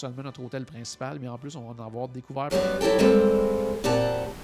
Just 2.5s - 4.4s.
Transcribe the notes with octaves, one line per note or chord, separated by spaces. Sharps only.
F#2 F#3 G3 B3
F#3 E4 G4 A4 G5
G3 G#3 A#3 C4 A4
A#2 C4 G4 D5 F#5 A5